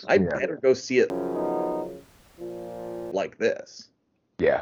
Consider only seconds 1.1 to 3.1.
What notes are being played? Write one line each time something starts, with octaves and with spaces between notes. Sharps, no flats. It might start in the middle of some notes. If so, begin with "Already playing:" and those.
Already playing: F#2 C#3 F3
B3 D#4
A#2 F3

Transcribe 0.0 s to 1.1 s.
I'd yeah. better go see it